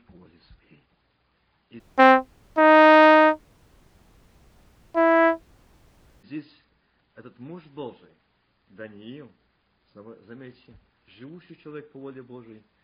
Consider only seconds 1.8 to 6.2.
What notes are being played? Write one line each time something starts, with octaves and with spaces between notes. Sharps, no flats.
C4
D#4
E4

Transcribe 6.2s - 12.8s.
здесь этот муж Божий, Даниил, заметьте, живущий человек по воле Божией,